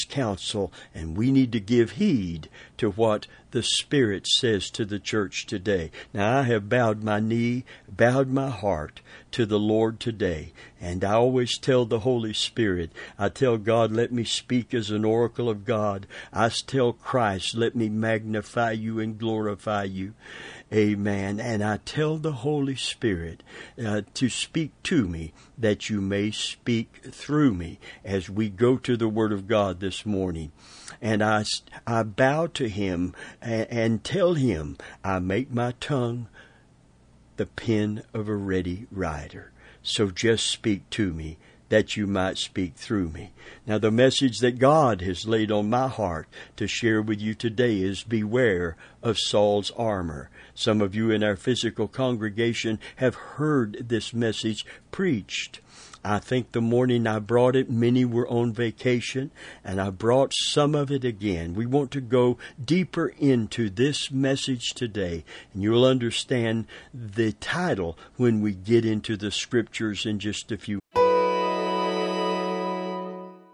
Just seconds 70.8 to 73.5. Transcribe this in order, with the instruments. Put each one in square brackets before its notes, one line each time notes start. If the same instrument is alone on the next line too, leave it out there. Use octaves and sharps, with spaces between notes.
[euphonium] F#3 [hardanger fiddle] E4 B5 [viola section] A4 D#5 [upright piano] B4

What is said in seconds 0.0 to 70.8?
counsel and we need to give heed to what the Spirit says to the church today. Now I have bowed my knee, bowed my heart to the Lord today, and I always tell the Holy Spirit, I tell God, let me speak as an oracle of God. I tell Christ, let me magnify you and glorify you. Amen. And I tell the Holy Spirit uh, to speak to me that you may speak through me as we go to the Word of God this morning. And I, I bow to Him and, and tell Him, I make my tongue the pen of a ready writer. So just speak to me that you might speak through me. Now, the message that God has laid on my heart to share with you today is beware of Saul's armor. Some of you in our physical congregation have heard this message preached. I think the morning I brought it, many were on vacation, and I brought some of it again. We want to go deeper into this message today, and you'll understand the title when we get into the scriptures in just a few